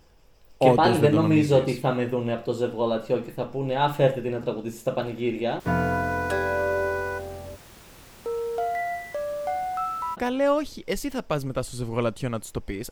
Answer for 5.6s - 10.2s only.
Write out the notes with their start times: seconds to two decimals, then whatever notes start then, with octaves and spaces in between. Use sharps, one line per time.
5.65 F1 B3 B4 F5
6.30 G3 G#6
8.26 A#4
8.58 F5
8.75 B6
9.14 D5
9.47 F#5
9.77 E6
10.02 B5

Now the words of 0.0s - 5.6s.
Και Όντως πάλι δεν το νομίζω νομίζεις. ότι θα με δούνε από το ζευγολατιό και θα πούνε Α, φέρτε την να τραγουδήσεις στα πανηγύρια.